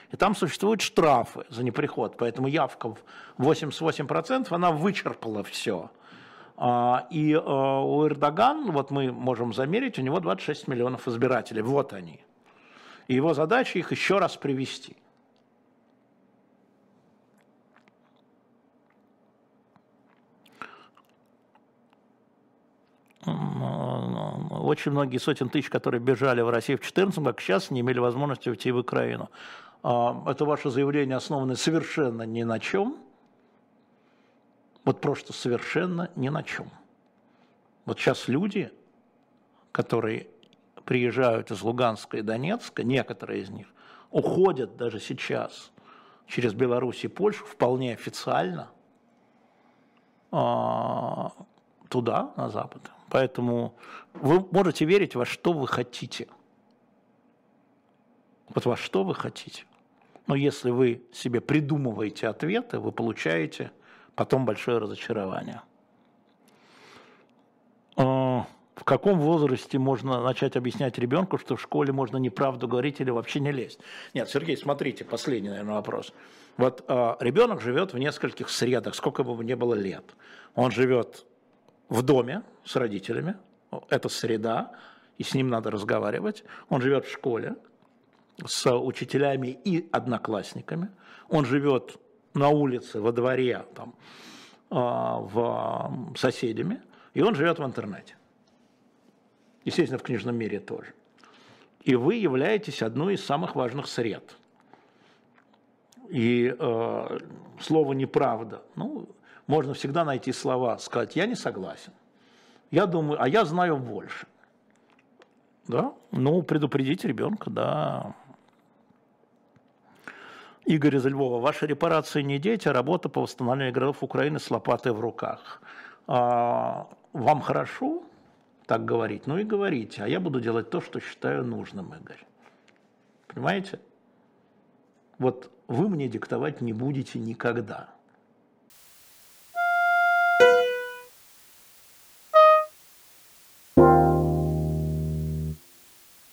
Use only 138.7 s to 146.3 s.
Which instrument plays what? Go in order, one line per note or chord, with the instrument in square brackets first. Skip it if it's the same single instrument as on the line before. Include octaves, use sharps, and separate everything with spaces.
[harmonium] F5
[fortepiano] B4
[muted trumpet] D#5
[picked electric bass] D#2 [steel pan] C4 F4 A#4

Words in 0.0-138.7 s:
И там существуют штрафы за неприход, поэтому явка в 88% она вычерпала все. А, и э, у Эрдоган, вот мы можем замерить, у него 26 миллионов избирателей, вот они. И его задача их еще раз привести– очень многие сотен тысяч, которые бежали в Россию в 2014, как сейчас, не имели возможности уйти в Украину. А, это ваше заявление основано совершенно ни на чем. Вот просто совершенно ни на чем. Вот сейчас люди, которые приезжают из Луганска и Донецка, некоторые из них, уходят даже сейчас через Беларусь и Польшу вполне официально а, туда, на Запад. Поэтому вы можете верить во что вы хотите. Вот во что вы хотите. Но если вы себе придумываете ответы, вы получаете потом большое разочарование. А, в каком возрасте можно начать объяснять ребенку, что в школе можно неправду говорить или вообще не лезть? Нет, Сергей, смотрите, последний, наверное, вопрос. Вот э, ребенок живет в нескольких средах, сколько бы ему не было лет. Он живет в доме с родителями, это среда, и с ним надо разговаривать. Он живет в школе с учителями и одноклассниками. Он живет на улице, во дворе, там, а, в соседями, и он живет в интернете. Естественно, в книжном мире тоже. И вы являетесь одной из самых важных сред. И э, слово неправда, ну, можно всегда найти слова, сказать, я не согласен. Я думаю, а я знаю больше. Да? Ну, предупредить ребенка, да. Игорь из Львова. Ваши репарации не дети, а работа по восстановлению городов Украины с лопатой в руках. А, вам хорошо так говорить? Ну и говорите. А я буду делать то, что считаю нужным, Игорь. Понимаете? Вот вы мне диктовать не будете никогда